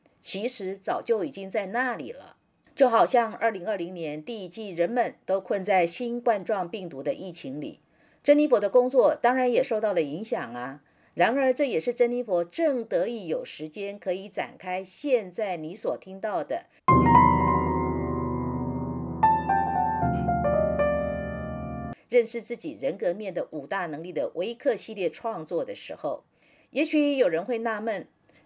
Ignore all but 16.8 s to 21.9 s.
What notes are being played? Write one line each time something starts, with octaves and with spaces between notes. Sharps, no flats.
E2 C3 D#3 F#3 C6
A#5
B5
B5
C6
B5
A#5
A5
G5
G5
F#5
D2 C3 F3 F5
F5
D5
D#5
D5